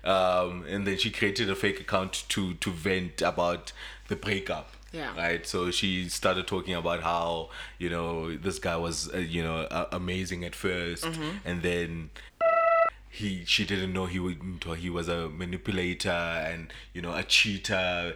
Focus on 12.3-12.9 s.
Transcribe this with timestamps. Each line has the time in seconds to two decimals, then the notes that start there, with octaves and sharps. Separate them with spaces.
12.41 E5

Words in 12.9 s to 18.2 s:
he she didn't know he would he was a manipulator and you know a cheater.